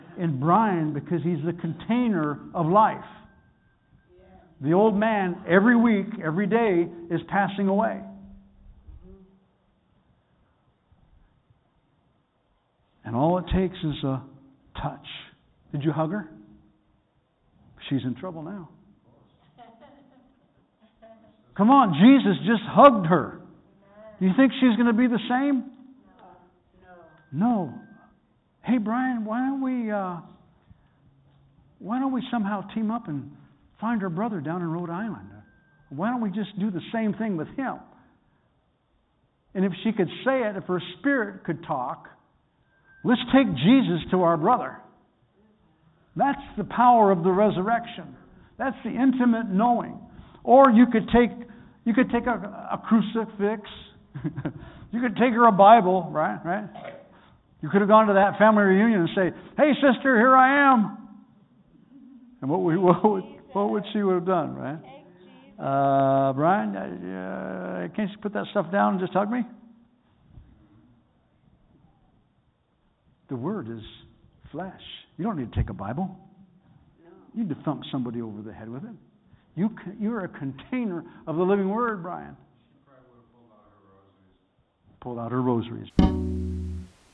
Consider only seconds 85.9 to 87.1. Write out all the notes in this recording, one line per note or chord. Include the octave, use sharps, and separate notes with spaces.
E2 F#3 B3 D4